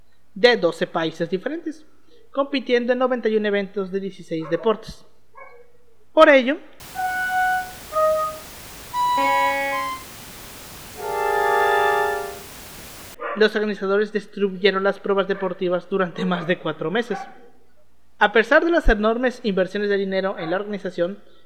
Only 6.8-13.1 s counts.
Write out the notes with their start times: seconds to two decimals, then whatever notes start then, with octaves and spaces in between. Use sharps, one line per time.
6.95 F#5
7.93 D#5
8.94 B5
9.18 C#4
9.72 C6
10.99 G4 G#4 A#4 D5 F5 A5